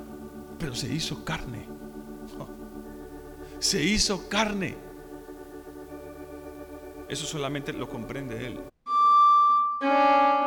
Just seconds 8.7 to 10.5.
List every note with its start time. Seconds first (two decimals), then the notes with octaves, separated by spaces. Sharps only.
8.88 D6
9.82 C#4 D4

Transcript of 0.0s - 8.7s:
Pero se hizo carne. Se hizo carne. Eso solamente lo comprende Él.